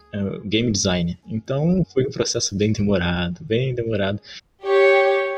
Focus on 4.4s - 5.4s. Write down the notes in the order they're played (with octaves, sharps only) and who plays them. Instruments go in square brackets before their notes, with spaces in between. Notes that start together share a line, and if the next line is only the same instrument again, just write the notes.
[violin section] G4 C#5